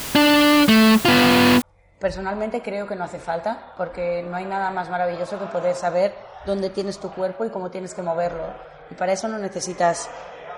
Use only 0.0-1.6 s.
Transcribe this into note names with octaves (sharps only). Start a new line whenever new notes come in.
D4
A3
B3 F4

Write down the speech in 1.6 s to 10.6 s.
Personalmente creo que no hace falta, porque no hay nada más maravilloso que poder saber dónde tienes tu cuerpo y cómo tienes que moverlo. Y para eso no necesitas